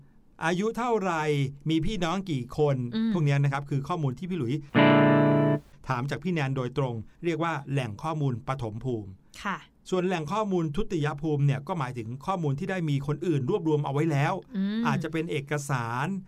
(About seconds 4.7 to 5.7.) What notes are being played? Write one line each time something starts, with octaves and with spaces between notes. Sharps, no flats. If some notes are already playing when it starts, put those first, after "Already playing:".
A#2 D3 G#3 D4 E4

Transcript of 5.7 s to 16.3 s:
ถามจากพี่แนนโดยตรงเรียกว่าแหล่งข้อมูลปฐมภูมิค่ะส่วนแหล่งข้อมูลทุติยภูมิเนี่ยก็หมายถึงข้อมูลที่ได้มีคนอื่นรวบรวมเอาไว้แล้วอืมอาจจะเป็นเอกสาร